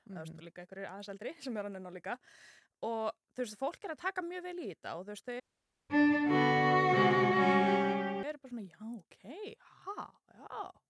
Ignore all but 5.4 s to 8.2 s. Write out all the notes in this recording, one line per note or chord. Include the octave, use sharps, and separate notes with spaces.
D4 D5
D3 B3 F#4
C3 G#3
G3 C#4
G4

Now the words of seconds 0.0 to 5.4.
Mhm. þú veist, og líka einhverju aðeins eldri sem er hann enná líka. Og þú veist, fólk er að taka mjög vel í þetta og þú veist, þau